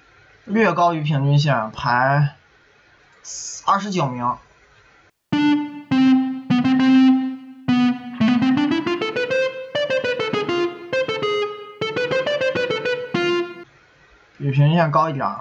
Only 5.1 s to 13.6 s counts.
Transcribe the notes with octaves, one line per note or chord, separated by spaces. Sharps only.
D4
C4
B3
C4
C4
B3
A3
B3
C4
D4
E4
F4
A4
B4
C5
D5
C5
B4
A4
G#4
F4
C5
A4
G#4
A4
B4
C5
D5
C5
B4
A4
B4
F4